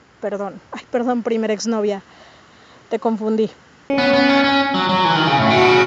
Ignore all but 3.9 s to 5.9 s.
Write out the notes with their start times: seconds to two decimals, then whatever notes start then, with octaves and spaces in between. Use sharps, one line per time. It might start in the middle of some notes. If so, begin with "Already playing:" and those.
Already playing: C#4
3.98 B3
4.14 B3
4.29 C#4
4.44 C#4
4.74 F#3
4.89 F#3
5.05 E3
5.16 D#3
5.27 C#3
5.39 A2
5.49 B2 F#4
5.65 C#3